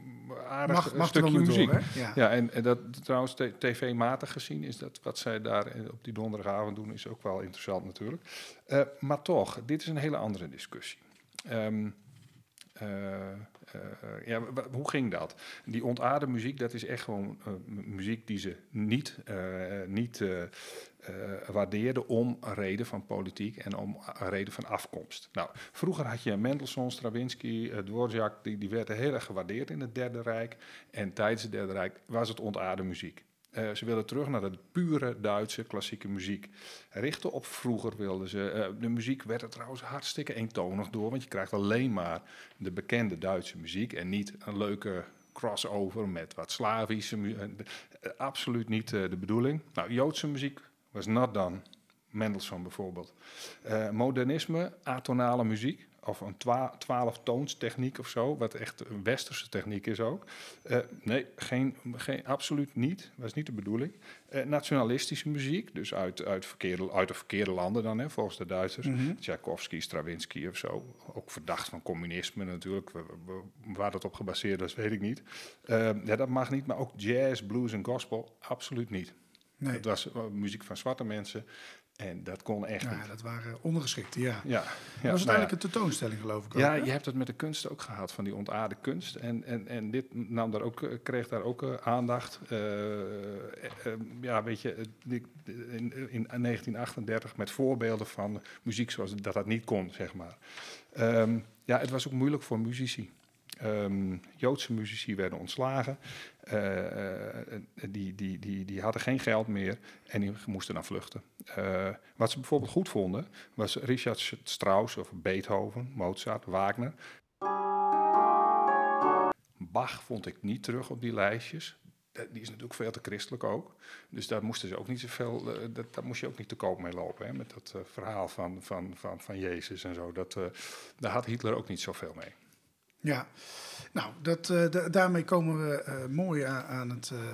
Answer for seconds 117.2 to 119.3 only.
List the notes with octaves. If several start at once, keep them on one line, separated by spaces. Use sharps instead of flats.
G3 G#4
D#4
A3 F4 G4 G#4
C#5
D3 F#3 D#4 A4